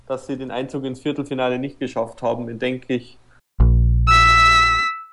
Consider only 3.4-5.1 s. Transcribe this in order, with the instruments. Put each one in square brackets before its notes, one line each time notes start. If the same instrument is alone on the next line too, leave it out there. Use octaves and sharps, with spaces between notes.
[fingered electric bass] A#1
[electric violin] E6 B6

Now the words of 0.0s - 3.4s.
dass sie den Einzug ins Viertelfinale nicht geschafft haben. Und denke ich,